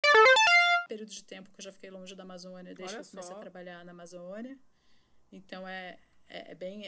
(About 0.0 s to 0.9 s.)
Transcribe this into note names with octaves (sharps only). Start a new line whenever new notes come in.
D5
A4
C5
A5
F5